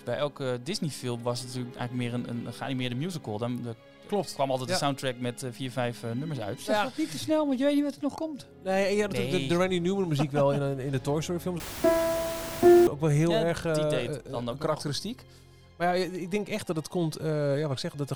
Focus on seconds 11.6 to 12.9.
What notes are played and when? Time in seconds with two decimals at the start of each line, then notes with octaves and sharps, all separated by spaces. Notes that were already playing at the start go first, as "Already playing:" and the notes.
11.84 E4
12.63 F4